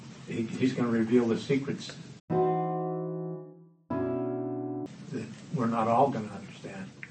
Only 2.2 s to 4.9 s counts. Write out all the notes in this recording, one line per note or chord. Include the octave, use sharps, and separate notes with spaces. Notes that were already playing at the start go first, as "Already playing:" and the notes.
E3 D#4 F#4 C5
B2 D3 C#4 E4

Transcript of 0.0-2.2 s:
he, he's going to reveal the secrets